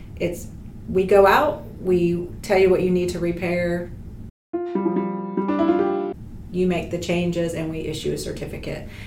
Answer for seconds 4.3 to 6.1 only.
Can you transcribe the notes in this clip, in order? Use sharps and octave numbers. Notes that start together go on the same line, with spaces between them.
F4
G3
F3
G3
G3
D4
E4
F4
G4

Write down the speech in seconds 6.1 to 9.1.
you make the changes, and we issue a certificate.